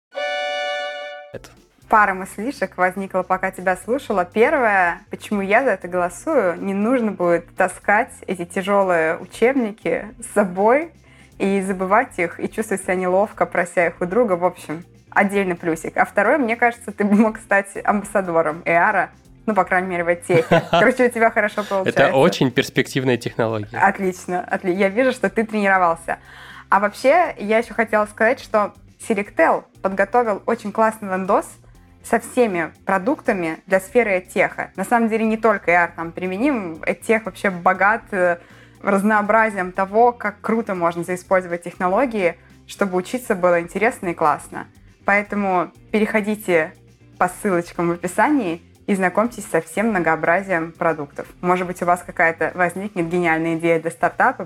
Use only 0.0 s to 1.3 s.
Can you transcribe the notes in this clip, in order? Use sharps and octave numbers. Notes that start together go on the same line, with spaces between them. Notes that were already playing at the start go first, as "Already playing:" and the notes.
D5 F#5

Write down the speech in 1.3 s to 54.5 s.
это? Пара мыслишек возникла, пока тебя слушала. Первое, почему я за это голосую, не нужно будет таскать эти тяжелые учебники с собой и забывать их, и чувствовать себя неловко, прося их у друга. В общем, отдельный плюсик. А второе, мне кажется, ты мог стать амбассадором Эара, ну, по крайней мере, в техе. Короче, у тебя хорошо получается. Это очень перспективная технология. Отлично, отлично. Я вижу, что ты тренировался. А вообще, я еще хотела сказать, что Selectel подготовил очень классный лендос– со всеми продуктами для сферы теха. На самом деле не только AR там применим, тех вообще богат э, разнообразием того, как круто можно заиспользовать технологии, чтобы учиться было интересно и классно. Поэтому переходите по ссылочкам в описании и знакомьтесь со всем многообразием продуктов. Может быть, у вас какая-то возникнет гениальная идея для стартапа,